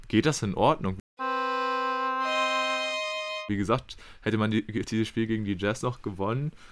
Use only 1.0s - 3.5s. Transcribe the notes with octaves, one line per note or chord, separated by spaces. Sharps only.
C4 B4
D#5 C6